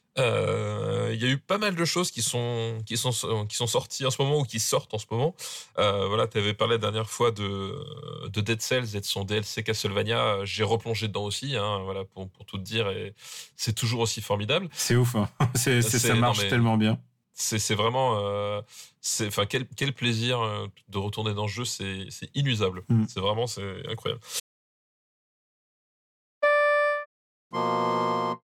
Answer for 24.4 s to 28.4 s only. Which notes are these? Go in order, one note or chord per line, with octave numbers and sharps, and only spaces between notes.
D5
B2 F3 A#3 C6